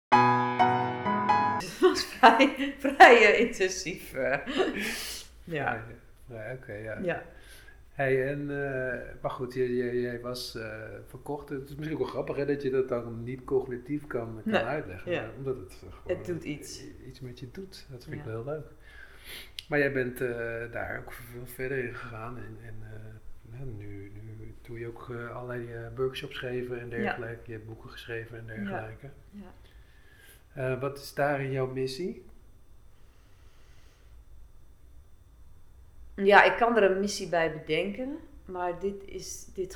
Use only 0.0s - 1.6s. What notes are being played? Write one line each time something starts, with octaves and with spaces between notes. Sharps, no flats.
B2 G#5 B5
B2 F#5 A#5
G#3 B5
G#5 B5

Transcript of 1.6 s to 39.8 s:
het was vrij, vrij intensief. ja. Ja, Oké, ja. ja. Hey, en, eh, maar goed, jij, was eh, verkocht. Het is misschien ook wel grappig hè, dat je dat dan niet cognitief kan, kan Nee, uitleggen. ja. Maar omdat het eh, gewoon Het doet iets. iets met je doet. Dat vind ik wel heel leuk. Maar jij bent daar ook veel verder in gegaan. En, en nu, nu doe je ook allerlei workshops geven en dergelijke. Je hebt boeken geschreven en dergelijke. Ja. Wat is daarin jouw missie? Ja, ik kan er een missie bij bedenken. Maar dit, is, dit